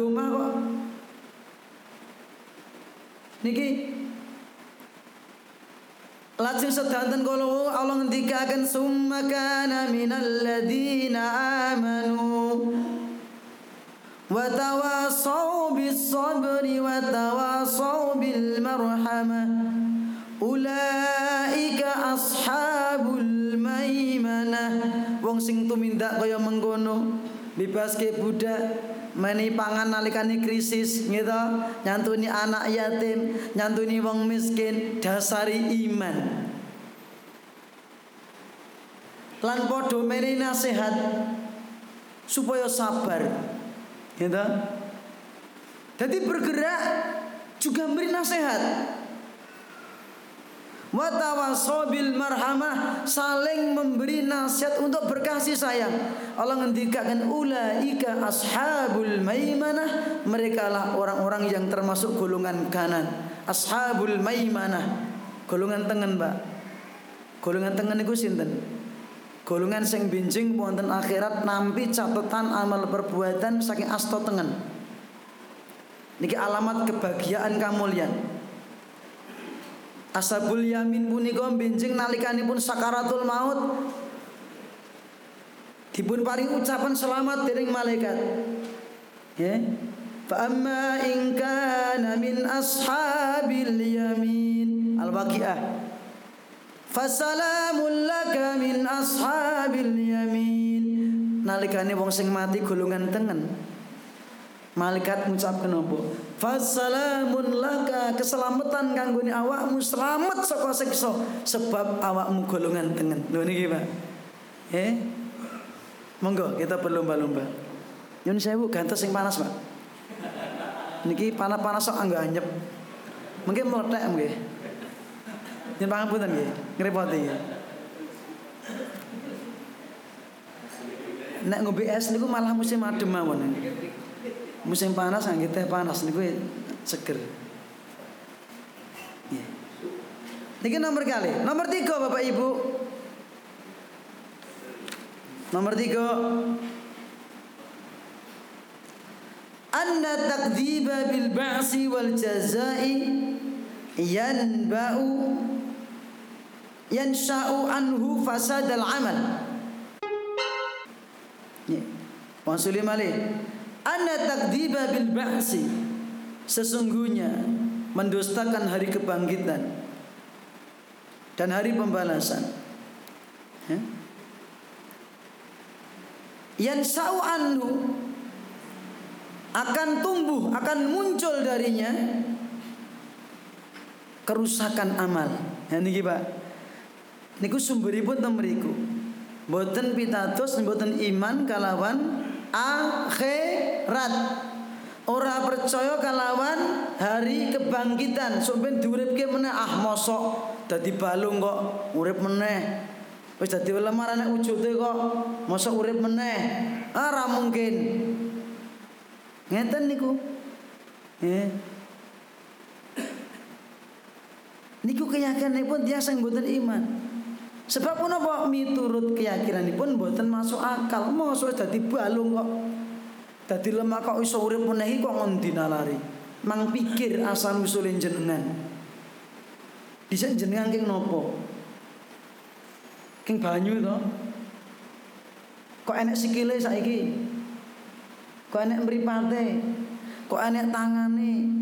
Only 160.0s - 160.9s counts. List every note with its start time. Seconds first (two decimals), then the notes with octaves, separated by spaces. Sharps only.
160.03 G#4
160.37 C5 A#5 C6 E6 F#6 C7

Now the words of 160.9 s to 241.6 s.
Ya. Wansulim alaih Anna takdiba bil ba'si Sesungguhnya mendustakan hari kebangkitan dan hari pembalasan. Ya. Yang sau anhu akan tumbuh, akan muncul darinya kerusakan amal. Ya niki Pak. Niku sumberipun teng mriku. Mboten pitados, mboten iman kalawan akhirat. Ora percaya kalawan hari kebangkitan. Sampeyan diuripke meneh ah mosok dadi balung kok urip meneh. Wis dadi lemar nek wujude kok mosok urip meneh. Ah ora mungkin. Ngeten niku? Eh. Niku keyakinanipun dia sing mboten iman Sebab menapa miturut keyakinanipun mboten masuk akal. Mosok dadi balung kok. Dadi lemah kok iso urip meneh kok ngendi nalari. Mang pikir asal usulin jenengan. Dhisik jenengan king nopo? King banyu to. Kok enek sikile saiki? Kok enek mripate? Kok enek tangane?